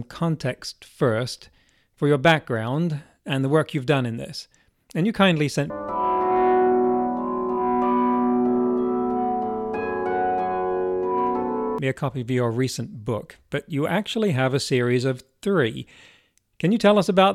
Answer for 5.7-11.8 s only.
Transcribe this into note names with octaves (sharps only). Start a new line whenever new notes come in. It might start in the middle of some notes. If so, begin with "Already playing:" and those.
Already playing: G#2 D4
F#3 E4
E4
B2 F#4
F#4
B2
F#3
G#3
B3
B3 D5
B2
A2 E5
B3 E5
A2 F#5
A2
F#2 G#5
F#2 F#5
F#2 G#5
C#3
B3 B4
C#5
B4
G#2 A4